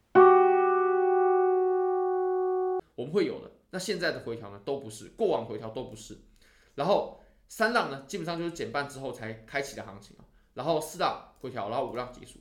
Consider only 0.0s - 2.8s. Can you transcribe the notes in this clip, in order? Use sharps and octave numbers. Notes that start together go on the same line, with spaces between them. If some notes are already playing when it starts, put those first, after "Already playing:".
F#4 G4